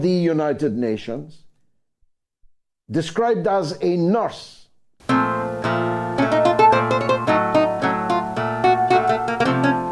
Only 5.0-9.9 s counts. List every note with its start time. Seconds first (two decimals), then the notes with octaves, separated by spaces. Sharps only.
5.09 A#2 F3 A3 C4
5.64 A#2 F3 A3
6.18 A#2 C#4
6.22 A3
6.32 D#4
6.45 F4
6.59 A4
6.72 A#2 C5
6.76 A3
6.91 C5
7.01 C#5
7.09 C5
7.27 A2 F#3 A3 D#4
7.55 D#4
7.82 A2 F#3 A3 C#4
8.10 F4
8.36 A#2 A3
8.64 F#4
8.90 A#2 A3 F#4
9.09 A3
9.28 A#3
9.40 A#3
9.45 C3 F3 A3 C4
9.64 C#4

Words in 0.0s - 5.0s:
the United Nations, described as a nurse